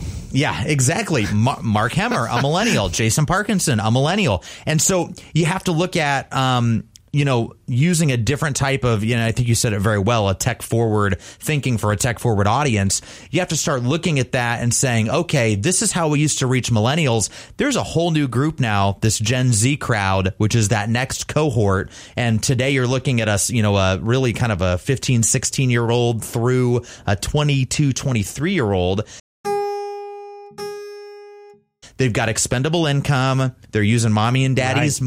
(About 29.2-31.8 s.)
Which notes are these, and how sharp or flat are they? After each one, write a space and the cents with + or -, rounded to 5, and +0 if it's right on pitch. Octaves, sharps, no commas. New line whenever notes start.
G#4 -35
G#4 -20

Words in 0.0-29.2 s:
so, yeah, exactly. Mark Hemmer, a millennial. Jason Parkinson, a millennial. And so you have to look at, um, you know, using a different type of, you know, I think you said it very well, a tech forward thinking for a tech forward audience, you have to start looking at that and saying, okay, this is how we used to reach millennials. There's a whole new group now, this Gen Z crowd, which is that next cohort. And today you're looking at us, you know, a really kind of a 15, 16 year old through a 22, 23 year old.